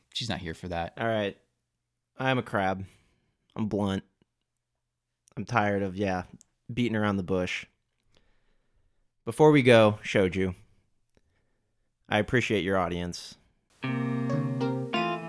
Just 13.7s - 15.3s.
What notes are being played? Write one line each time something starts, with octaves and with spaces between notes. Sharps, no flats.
C3 A#3
D3 C#5
C4 G4 A#4
E3 A3 F4 D#7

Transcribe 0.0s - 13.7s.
She's not here for that. All right, I'm a crab. I'm blunt. I'm tired of yeah beating around the bush. Before we go, Shoju, I appreciate your audience,